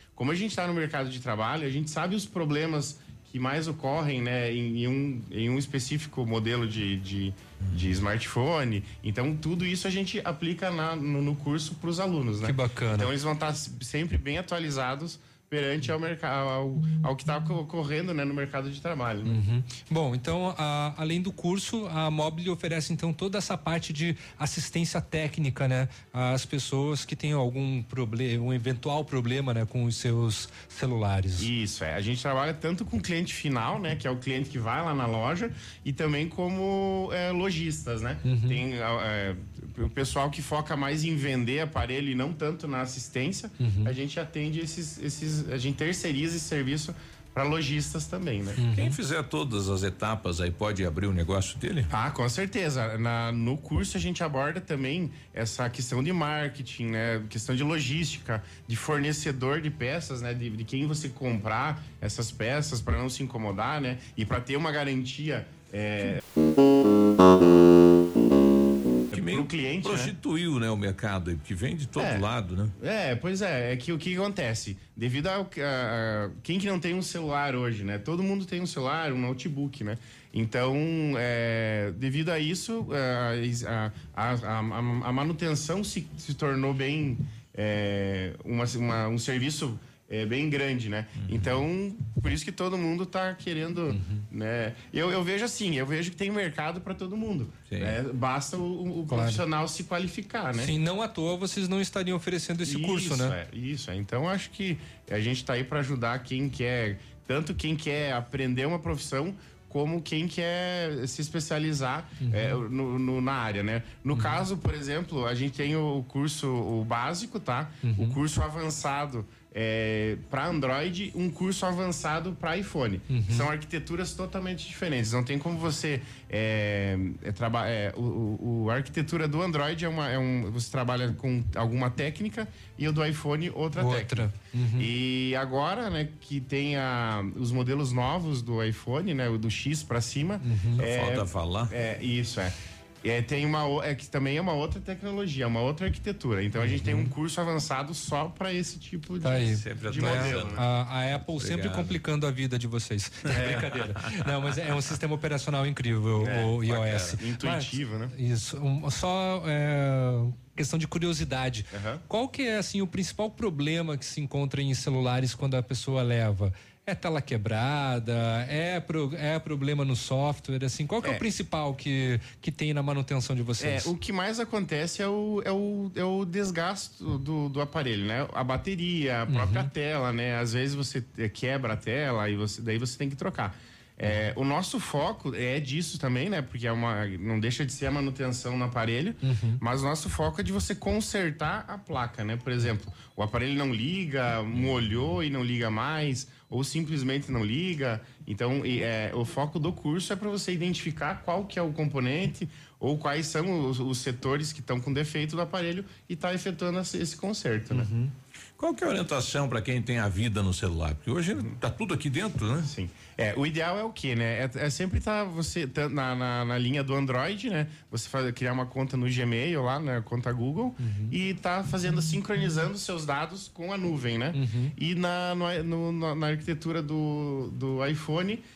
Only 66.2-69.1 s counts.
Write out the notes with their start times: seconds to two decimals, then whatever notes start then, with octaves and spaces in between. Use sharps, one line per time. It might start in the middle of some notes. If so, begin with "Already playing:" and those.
66.36 D#2
66.57 C#3
66.84 G#2
67.18 F#2
67.40 F2
68.14 A#1
68.30 C#2
68.84 B1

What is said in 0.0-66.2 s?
Como a gente está no mercado de trabalho, a gente sabe os problemas que mais ocorrem né, em, um, em um específico modelo de, de, de smartphone. Então, tudo isso a gente aplica na- no, no curso para os alunos. Né? Que bacana. Então, eles vão estar sempre bem atualizados perante ao mercado ao, ao que está ocorrendo né, no mercado de trabalho. né? Uhum. Bom, então, a- além do curso, a Mobile oferece então toda essa parte de assistência técnica, né? Às pessoas que têm algum problema, um eventual problema, né, com os seus celulares. Isso, é. A gente trabalha tanto com o cliente final, né? Que é o cliente que vai lá na loja, e também como é, lojistas, né? Tem é, o pessoal que foca mais em vender aparelho e não tanto na assistência. A gente atende esses, esses. A gente terceiriza esse serviço para lojistas também, né? Quem fizer todas as etapas aí pode abrir o negócio dele? Ah, com certeza. Na, no curso a gente aborda também essa questão de marketing, né? Questão de logística, de fornecedor de peças, né? De, de quem você comprar essas peças para não se incomodar, né? E para ter uma garantia é,